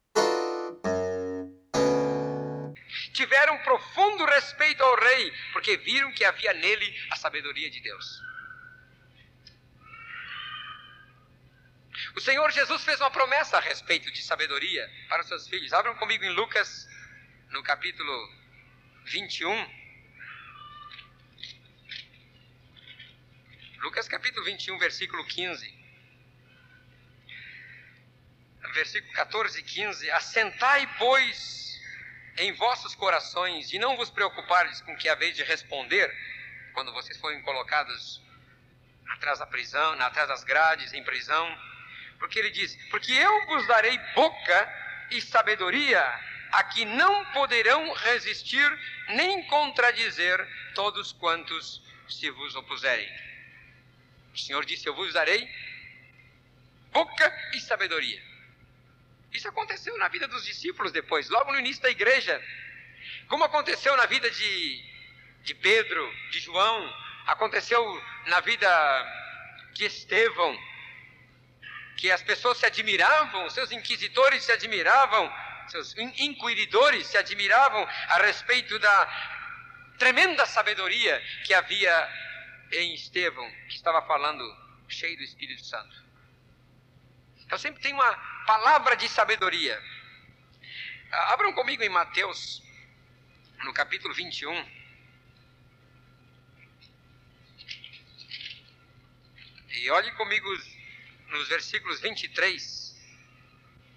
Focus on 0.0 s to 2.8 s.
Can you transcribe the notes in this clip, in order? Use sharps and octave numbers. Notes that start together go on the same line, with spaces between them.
D4 D#4 F4 F#4 A4 B4
F#2
D2 B2 B3 C#4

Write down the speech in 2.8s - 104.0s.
Tiveram profundo respeito ao rei, porque viram que havia nele a sabedoria de Deus. O Senhor Jesus fez uma promessa a respeito de sabedoria para os seus filhos. Abram comigo em Lucas, no capítulo 21. Lucas capítulo 21, versículo 15. Versículo 14 e 15. Assentai, pois, em vossos corações, e não vos preocupardes com que haveis de responder, quando vocês forem colocados atrás da prisão, atrás das grades, em prisão. Porque ele diz: Porque eu vos darei boca e sabedoria, a que não poderão resistir nem contradizer todos quantos se vos opuserem. O Senhor disse: Eu vos darei boca e sabedoria. Isso aconteceu na vida dos discípulos depois, logo no início da igreja. Como aconteceu na vida de, de Pedro, de João, aconteceu na vida de Estevão, que as pessoas se admiravam, seus inquisidores se admiravam seus inquiridores se admiravam a respeito da tremenda sabedoria que havia em Estevão, que estava falando cheio do Espírito Santo. Eu sempre tenho uma palavra de sabedoria. Abram comigo em Mateus, no capítulo 21. E olhe comigo nos versículos 23